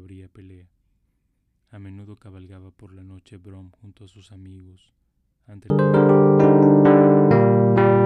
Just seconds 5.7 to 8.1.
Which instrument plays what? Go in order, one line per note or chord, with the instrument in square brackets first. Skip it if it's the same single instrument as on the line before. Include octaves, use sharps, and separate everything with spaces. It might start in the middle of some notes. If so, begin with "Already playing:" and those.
Already playing: [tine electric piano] D3 G3 G#4 A#4
C5
D3 G3 A#4
G4
D3 G3 D#4
D4
D3 G3
A#2 G3 A#3
A#2 G3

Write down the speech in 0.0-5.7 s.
habría pelea. A menudo cabalgaba por la noche Brom junto a sus amigos ante